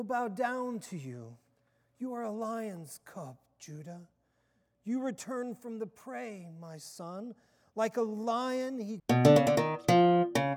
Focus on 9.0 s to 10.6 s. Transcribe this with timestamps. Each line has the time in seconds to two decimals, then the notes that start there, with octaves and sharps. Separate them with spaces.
9.09 B2
9.25 D3
9.36 C#3
9.47 D3
9.57 D#3
9.88 F3
10.35 C#3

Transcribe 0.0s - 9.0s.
bow down to you. You are a lion's cub, Judah. You return from the prey, my son. Like a lion, he